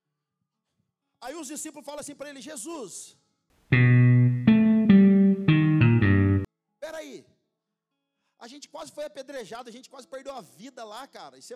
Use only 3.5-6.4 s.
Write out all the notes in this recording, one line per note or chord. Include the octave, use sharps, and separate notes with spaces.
B2
A3
G3
D#3
A#2
G2